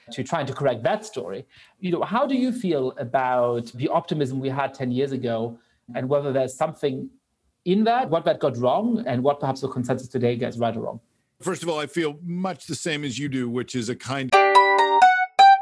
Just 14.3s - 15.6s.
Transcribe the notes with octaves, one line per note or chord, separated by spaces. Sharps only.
D4 G4
B5
A#5
F#5
G5